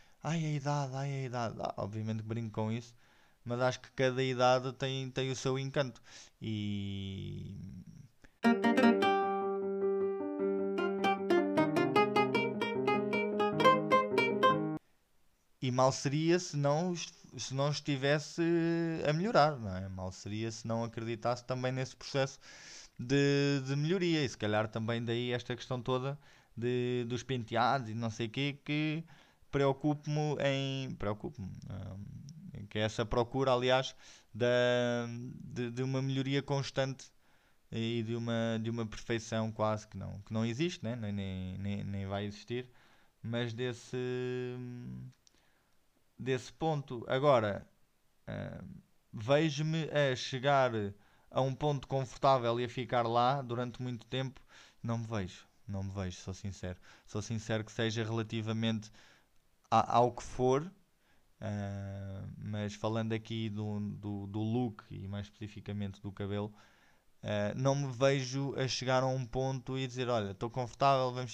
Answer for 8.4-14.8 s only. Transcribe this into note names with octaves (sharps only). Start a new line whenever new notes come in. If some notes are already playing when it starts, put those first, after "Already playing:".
G3 A#3
A#3 D4
C4
G3 A#3
G3 G4
G3
G3
G3
G4
G4
D4
G3
G3
G3 F4
G3
G4
G3
F4
D4
D#3 D#4
C3 F4
G#3 G#4
C3 G#4
G#3 A#4
G#3
A#4
C3
G#4
G#3
G#3 A#4
G#3
G#4
D#3
A#4
C5
G#3
G#3 C5
C3
A#4
G#3
C5
D#3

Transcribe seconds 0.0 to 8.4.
ai a idade, ai a idade. Ah, obviamente brinco com isso, mas acho que cada idade tem, tem o seu encanto. E,